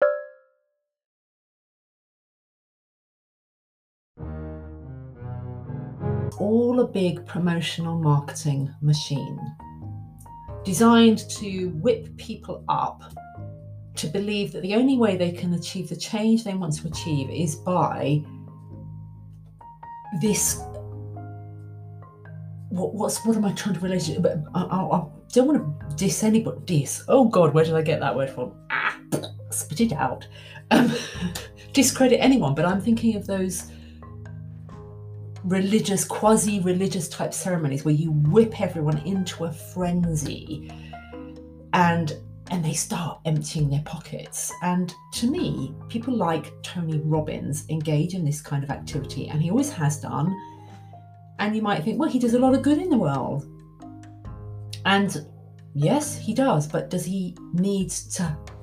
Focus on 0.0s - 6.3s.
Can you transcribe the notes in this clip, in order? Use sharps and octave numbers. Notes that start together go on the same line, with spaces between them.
C5 D5 E6 F6 G#6
D#2 D#3
C3
F#1 B2
B1 G#2 B2 D3
F#2 A#2 C#3 E3 F3 G#3